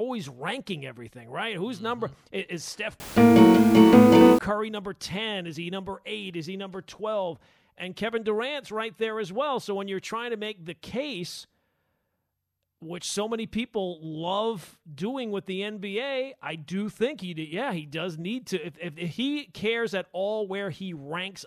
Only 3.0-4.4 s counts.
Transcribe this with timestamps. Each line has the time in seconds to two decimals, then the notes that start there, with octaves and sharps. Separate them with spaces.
3.16 A2 A#3
3.36 F#3 A3
3.54 A2
3.75 F#3 A3
3.93 A2 B3
4.12 F#3 A3
4.21 B3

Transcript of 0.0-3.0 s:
always ranking everything, right? Who's mm-hmm. number is Steph